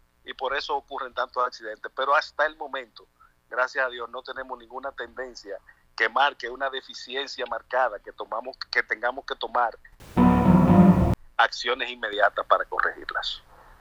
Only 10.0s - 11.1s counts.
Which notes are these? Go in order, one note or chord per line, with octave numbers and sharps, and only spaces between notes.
D1 F#3 B3
E1 E3 F#3
G2 F3 G3
D1 C2